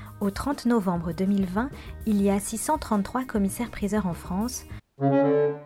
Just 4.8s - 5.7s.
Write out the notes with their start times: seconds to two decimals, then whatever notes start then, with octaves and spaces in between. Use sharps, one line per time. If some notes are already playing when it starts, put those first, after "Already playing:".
5.00 C#3
5.11 C#4
5.21 D3